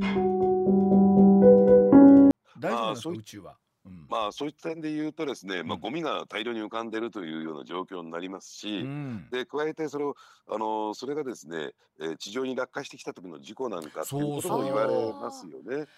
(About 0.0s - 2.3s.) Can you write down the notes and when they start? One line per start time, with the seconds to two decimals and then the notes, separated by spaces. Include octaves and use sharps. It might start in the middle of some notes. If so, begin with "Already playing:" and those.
Already playing: G3
0.15 F#4
0.40 F#4
0.66 G3
0.91 G3
1.17 G3
1.42 B4
1.67 B4
1.92 C#4